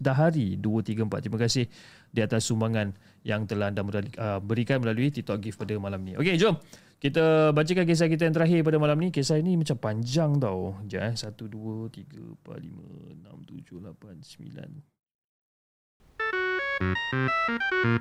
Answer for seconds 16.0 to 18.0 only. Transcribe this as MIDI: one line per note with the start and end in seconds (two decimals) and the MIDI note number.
16.20 16.30 69
16.33 16.58 66
16.59 16.77 73
16.81 16.94 42
16.95 17.11 82
17.12 17.27 48
17.28 17.48 76
17.48 17.57 58
17.60 17.70 79
17.71 17.83 66
17.84 17.97 46